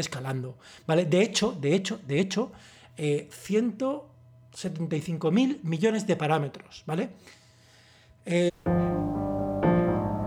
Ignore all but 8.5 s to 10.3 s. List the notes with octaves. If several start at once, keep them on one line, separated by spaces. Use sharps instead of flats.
G#1 F3
G2
G3
G3
A#1 F3
G#2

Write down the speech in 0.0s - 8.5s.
escalando. ¿vale? De hecho, de hecho, de hecho, eh, 175 mil millones de parámetros, ¿vale?